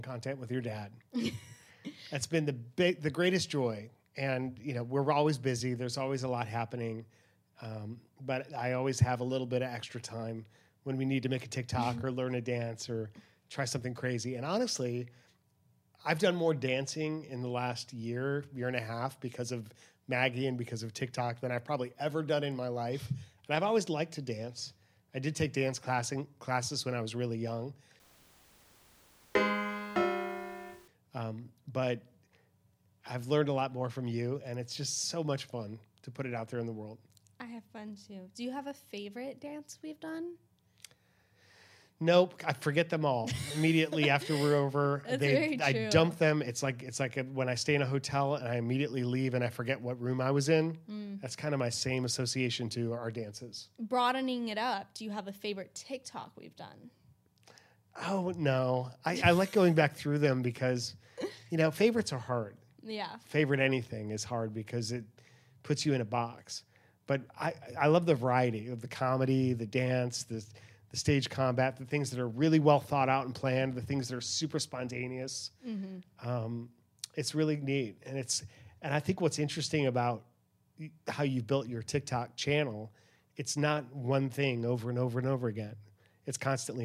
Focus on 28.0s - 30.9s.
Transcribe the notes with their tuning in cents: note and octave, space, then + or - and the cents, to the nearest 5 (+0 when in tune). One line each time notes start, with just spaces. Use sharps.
G#3 -5 C5 -40
G3 +0 F4 +35 E6 -5